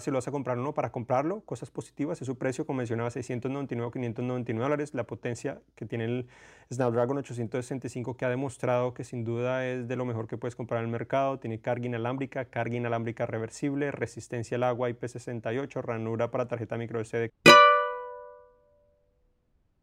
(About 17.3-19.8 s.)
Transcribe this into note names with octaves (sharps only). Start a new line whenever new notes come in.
B4 D5 B5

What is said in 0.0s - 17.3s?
si lo vas a comprar o no. Para comprarlo, cosas positivas, es su precio, como mencionaba, 699 o 599 dólares. La potencia que tiene el Snapdragon 865 que ha demostrado que sin duda es de lo mejor que puedes comprar en el mercado. Tiene carga inalámbrica, carga inalámbrica reversible, resistencia al agua IP68, ranura para tarjeta micro SD